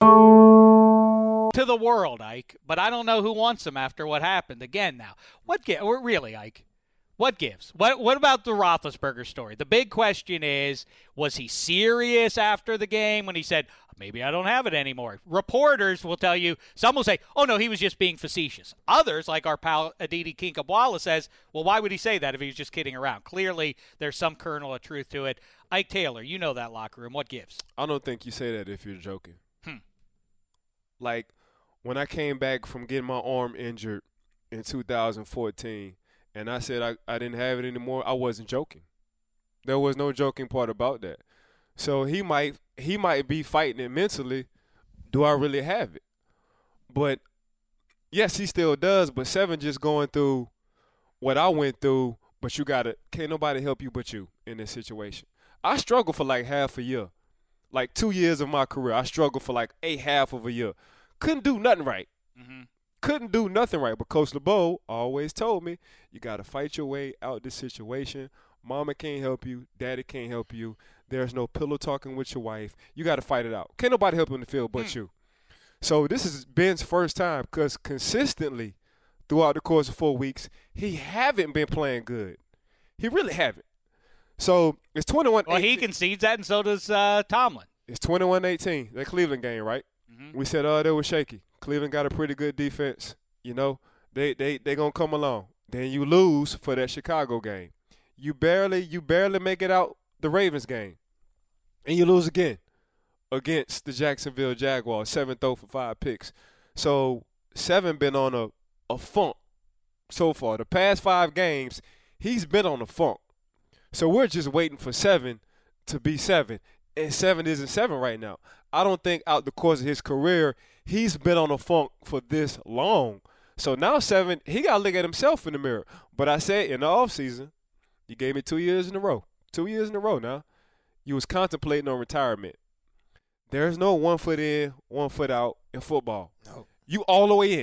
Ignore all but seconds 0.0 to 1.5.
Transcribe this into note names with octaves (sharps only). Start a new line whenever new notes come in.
A3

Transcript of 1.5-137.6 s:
to the world, Ike. But I don't know who wants them after what happened again. Now, what? Gi- really, Ike? What gives? What? What about the Roethlisberger story? The big question is: Was he serious after the game when he said, "Maybe I don't have it anymore"? Reporters will tell you. Some will say, "Oh no, he was just being facetious." Others, like our pal Aditi Kinkhabwala, says, "Well, why would he say that if he was just kidding around?" Clearly, there's some kernel of truth to it. Ike Taylor, you know that locker room. What gives? I don't think you say that if you're joking. Hmm. Like when I came back from getting my arm injured in 2014, and I said I, I didn't have it anymore, I wasn't joking. There was no joking part about that. So he might he might be fighting it mentally. Do I really have it? But yes, he still does. But seven just going through what I went through. But you gotta can't nobody help you but you in this situation. I struggled for like half a year like two years of my career, I struggled for like a half of a year. Couldn't do nothing right. Mm-hmm. Couldn't do nothing right. But Coach LeBeau always told me, you got to fight your way out this situation. Mama can't help you. Daddy can't help you. There's no pillow talking with your wife. You got to fight it out. Can't nobody help you in the field but hmm. you. So this is Ben's first time because consistently throughout the course of four weeks, he haven't been playing good. He really haven't. So it's 21 Well, he concedes that, and so does uh, Tomlin. It's 21 18, that Cleveland game, right? Mm-hmm. We said, oh, they were shaky. Cleveland got a pretty good defense. You know, they they they gonna come along. Then you lose for that Chicago game. You barely you barely make it out the Ravens game, and you lose again against the Jacksonville Jaguars. Seven throw for five picks. So seven been on a a funk so far. The past five games, he's been on a funk. So we're just waiting for seven to be seven. And seven isn't seven right now. I don't think out the course of his career, he's been on a funk for this long. So now seven, he got to look at himself in the mirror. But I said in the offseason, you gave me two years in a row. Two years in a row now. You was contemplating on retirement. There's no one foot in, one foot out in football. No. You all the way